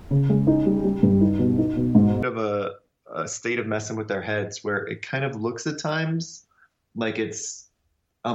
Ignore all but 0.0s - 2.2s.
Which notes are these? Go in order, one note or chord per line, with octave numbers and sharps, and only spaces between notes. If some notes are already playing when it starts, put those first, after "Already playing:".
C#3
G#3
D#4
G3
G3
G2
D#4
B2
D#4
B2
G#2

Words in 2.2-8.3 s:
of a, a state of messing with their heads where it kind of looks at times like it's a